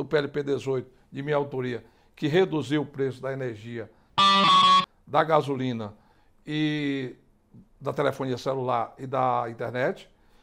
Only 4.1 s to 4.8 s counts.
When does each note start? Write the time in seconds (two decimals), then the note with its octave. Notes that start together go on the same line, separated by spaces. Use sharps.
4.19 G3
4.44 E3
4.48 F#3
4.63 F#3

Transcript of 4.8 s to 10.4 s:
da gasolina e da telefonia celular e da internet.